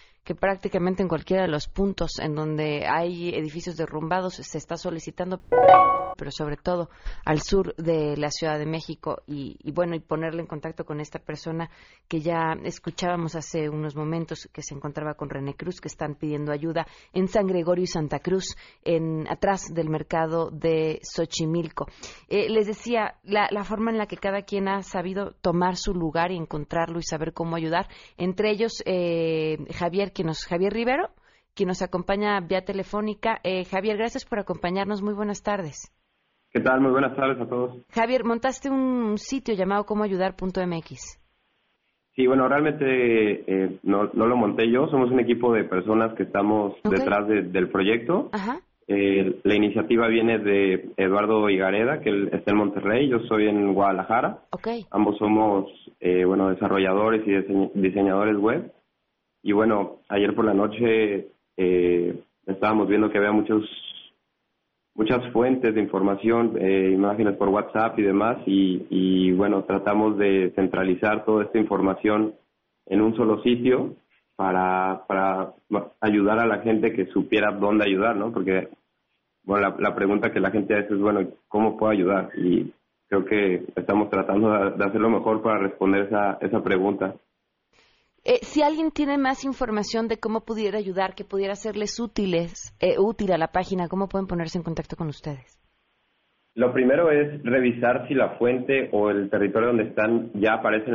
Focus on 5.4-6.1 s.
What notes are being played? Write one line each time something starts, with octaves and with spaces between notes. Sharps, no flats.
B4
F#5
C#5
F#5
C#6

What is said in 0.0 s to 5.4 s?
que prácticamente en cualquiera de los puntos en donde hay edificios derrumbados se está solicitando,